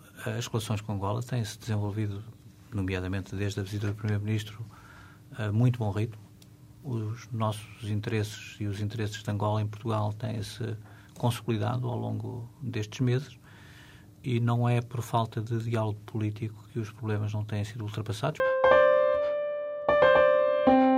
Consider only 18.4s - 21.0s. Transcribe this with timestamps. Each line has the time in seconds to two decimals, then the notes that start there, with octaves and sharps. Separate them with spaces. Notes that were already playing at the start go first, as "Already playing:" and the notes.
Already playing: C5
18.64 C5
18.71 D5
19.89 D5
20.02 C5
20.15 D5
20.67 C4